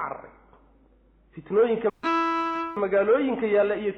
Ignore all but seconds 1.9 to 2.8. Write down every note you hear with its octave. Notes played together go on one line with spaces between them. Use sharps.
E4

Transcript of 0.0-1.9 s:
cararay. Fitnooyinka